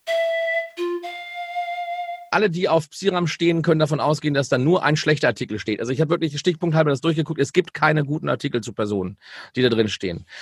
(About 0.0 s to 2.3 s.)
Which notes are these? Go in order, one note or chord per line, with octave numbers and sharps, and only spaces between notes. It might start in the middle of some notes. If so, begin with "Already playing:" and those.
E5
F4
F5